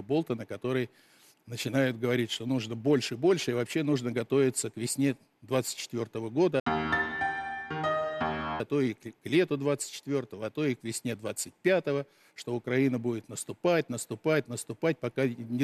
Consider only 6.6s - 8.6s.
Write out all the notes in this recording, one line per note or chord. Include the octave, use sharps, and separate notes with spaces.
D#2
A6
G5
D#3
D#5
D#2